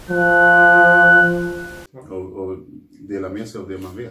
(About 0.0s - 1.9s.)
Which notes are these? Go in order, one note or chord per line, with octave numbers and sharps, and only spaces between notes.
F3 F#6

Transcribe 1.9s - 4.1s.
Och, och dela med sig av det man vet.